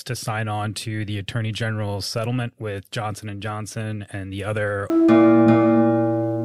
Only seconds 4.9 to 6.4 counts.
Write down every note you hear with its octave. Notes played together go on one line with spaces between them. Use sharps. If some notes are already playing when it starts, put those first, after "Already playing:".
Already playing: E4
A#2
A#2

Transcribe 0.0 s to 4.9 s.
to sign on to the Attorney General's settlement with Johnson and Johnson and the other